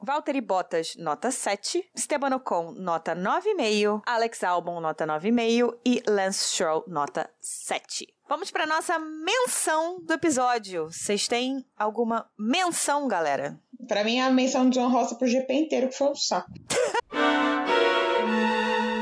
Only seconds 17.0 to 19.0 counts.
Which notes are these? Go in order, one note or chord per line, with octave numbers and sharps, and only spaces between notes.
C4 D4 A#4 D5 E5 F#5
F4 F#4 A#4 B4 C#5 E5
A3 B4 A5 A#5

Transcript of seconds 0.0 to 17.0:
Valtteri Bottas, nota 7. Esteban Ocon, nota 9,5. Alex Albon, nota 9,5. E Lance Stroll, nota 7. Vamos para nossa menção do episódio. Vocês têm alguma menção, galera? Pra mim, a menção de John Rosa pro GP inteiro que foi um saco.